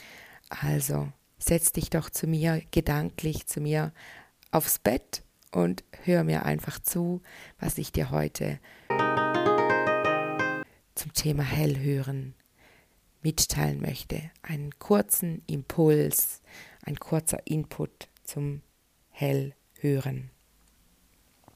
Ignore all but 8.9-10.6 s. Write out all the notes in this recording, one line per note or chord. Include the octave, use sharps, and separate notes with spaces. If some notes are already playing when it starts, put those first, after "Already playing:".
Already playing: C3 G#3 C4 A#4 D#5
D#4
D#4
F4
G#4
A#4
C5
D#5
D#3 C4 D#5
C5